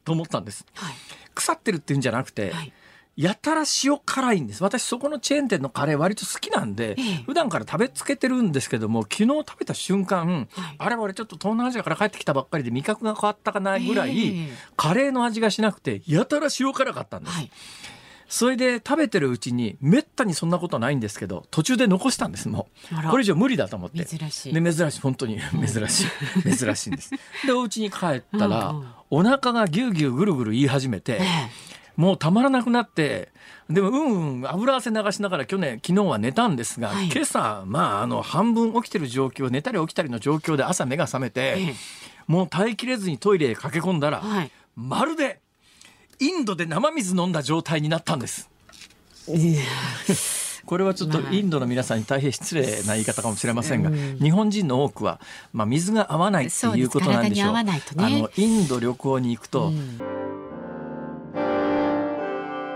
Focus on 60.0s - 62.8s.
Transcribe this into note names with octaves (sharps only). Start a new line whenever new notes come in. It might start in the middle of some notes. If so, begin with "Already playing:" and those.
Already playing: G2 D3 G3 C4
D#2 D3 F3 C4
G#2 F3 A#3 D4 G4
D3 F3 C4 G4 C5